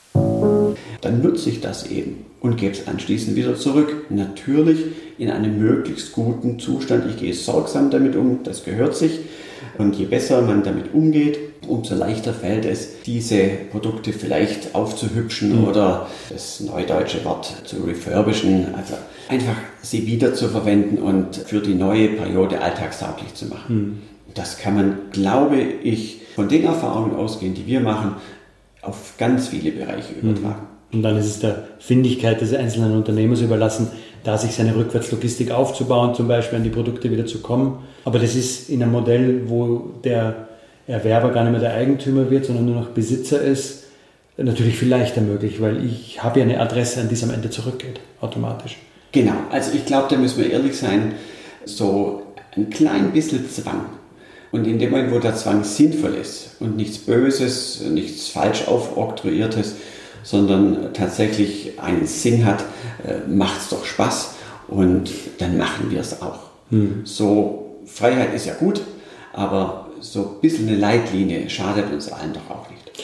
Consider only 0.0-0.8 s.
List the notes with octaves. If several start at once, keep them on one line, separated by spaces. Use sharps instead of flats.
A1
G#3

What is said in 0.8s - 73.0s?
dann nutze ich das eben und gebe es anschließend wieder zurück. Natürlich in einem möglichst guten Zustand. Ich gehe sorgsam damit um, das gehört sich. Und je besser man damit umgeht, umso leichter fällt es, diese Produkte vielleicht aufzuhübschen mhm. oder das neudeutsche Wort zu refurbischen, also einfach sie wieder zu verwenden und für die neue Periode alltagstauglich zu machen. Mhm. Das kann man, glaube ich, von den Erfahrungen ausgehen, die wir machen, auf ganz viele Bereiche mhm. übertragen. Und dann ist es der Findigkeit des einzelnen Unternehmers überlassen, da sich seine Rückwärtslogistik aufzubauen, zum Beispiel an die Produkte wieder zu kommen. Aber das ist in einem Modell, wo der Erwerber gar nicht mehr der Eigentümer wird, sondern nur noch Besitzer ist, natürlich viel leichter möglich, weil ich habe ja eine Adresse, an die es am Ende zurückgeht, automatisch. Genau, also ich glaube, da müssen wir ehrlich sein, so ein klein bisschen Zwang. Und in dem Moment, wo der Zwang sinnvoll ist und nichts Böses, nichts falsch aufoktroyiertes, sondern tatsächlich einen Sinn hat, äh, macht es doch Spaß und dann machen wir es auch. Hm. So, Freiheit ist ja gut, aber so ein bisschen eine Leitlinie schadet uns allen doch auch nicht.